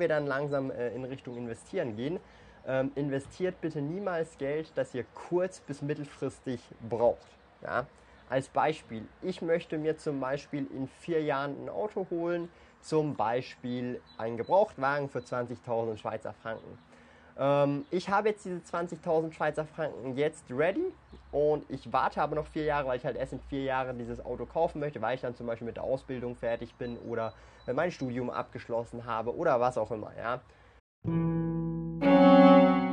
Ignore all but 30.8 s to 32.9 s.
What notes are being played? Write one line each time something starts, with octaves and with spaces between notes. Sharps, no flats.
A#1 E3
F#3 C4 C#4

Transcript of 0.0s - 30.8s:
wir dann langsam äh, in Richtung Investieren gehen. Ähm, investiert bitte niemals Geld, das ihr kurz- bis mittelfristig braucht. Ja? Als Beispiel, ich möchte mir zum Beispiel in vier Jahren ein Auto holen, zum Beispiel einen Gebrauchtwagen für 20.000 Schweizer Franken. Ähm, ich habe jetzt diese 20.000 Schweizer Franken jetzt ready und ich warte aber noch vier Jahre, weil ich halt erst in vier Jahren dieses Auto kaufen möchte, weil ich dann zum Beispiel mit der Ausbildung fertig bin oder mein Studium abgeschlossen habe oder was auch immer, ja.